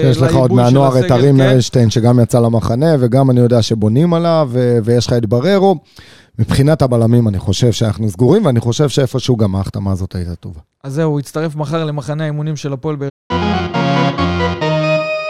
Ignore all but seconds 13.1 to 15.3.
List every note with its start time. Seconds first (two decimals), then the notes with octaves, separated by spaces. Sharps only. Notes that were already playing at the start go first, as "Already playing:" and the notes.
13.30 F2 B3
13.42 G#3
13.53 F#3
13.74 C#3 F3 A#3
13.96 B3
14.18 F2 C#4
14.40 B4
14.61 D#3 A#4
14.83 D#5